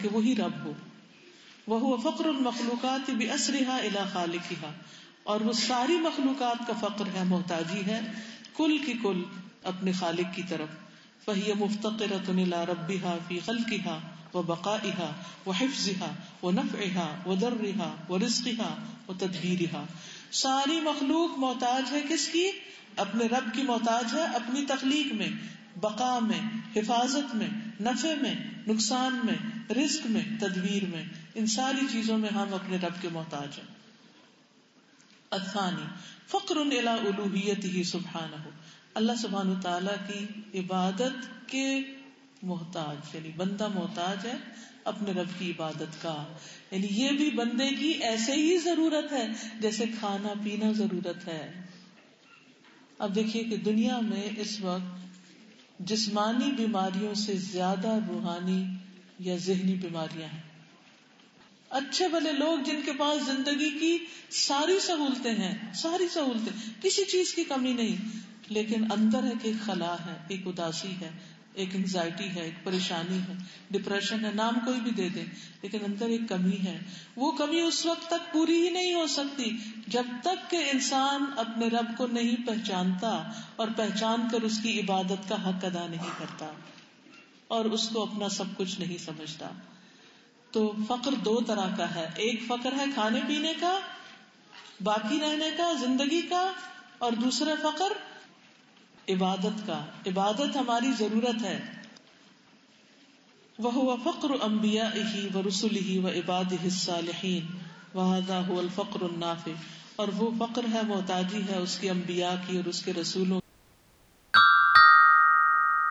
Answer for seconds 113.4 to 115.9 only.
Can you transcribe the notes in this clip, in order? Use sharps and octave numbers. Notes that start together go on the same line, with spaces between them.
D6 E6 F6 G6
D#6 F6 G6 A#6